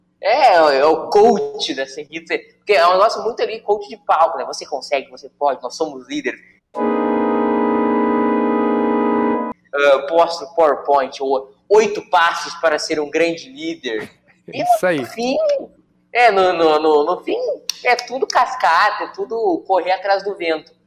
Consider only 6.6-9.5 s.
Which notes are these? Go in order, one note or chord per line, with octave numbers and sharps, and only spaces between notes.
A#3 C4 D4 D#4 G#4 B4